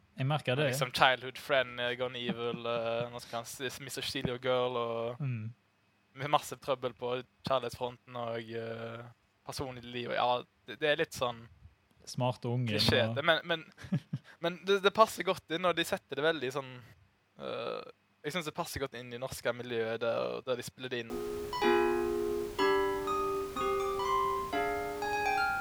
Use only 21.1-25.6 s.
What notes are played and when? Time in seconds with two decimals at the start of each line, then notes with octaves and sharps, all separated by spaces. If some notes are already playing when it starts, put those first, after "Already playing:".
Already playing: B3 F4 G#4
21.53 B5
21.62 B3 F4 G#4 G#5
22.59 D4 G4 B5
23.07 D#6
23.56 C4 D#6
23.61 G4
23.80 D6
23.99 B5
24.05 C6
24.53 D4 G#4 F5
25.02 G#5
25.13 G#5
25.26 G5
25.38 F6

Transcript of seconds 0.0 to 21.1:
jeg merker det. liksom Childhood Friend, Gone Evil, uh, Mr. Steal Your Girl og Mm. Med masse trøbbel på kjærlighetsfronten og uh, personlig liv. Ja, det, det er litt sånn Smarte unge. Klisjete. men, men, men det, det passer godt inn, og de setter det veldig sånn uh, Jeg syns det passer godt inn i norske miljøet der, der de spiller det inn